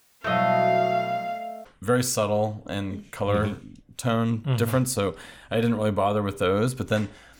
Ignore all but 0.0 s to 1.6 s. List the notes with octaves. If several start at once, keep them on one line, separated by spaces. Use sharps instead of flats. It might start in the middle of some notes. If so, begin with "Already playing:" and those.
B2 F#3 A3 E4 D#5 F5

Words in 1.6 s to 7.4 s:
very subtle and color tone difference. So I didn't really bother with those. But then